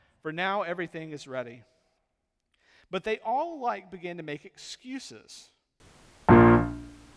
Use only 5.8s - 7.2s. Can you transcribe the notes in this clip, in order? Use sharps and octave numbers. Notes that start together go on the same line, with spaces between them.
A#1 A#2 F3 A#3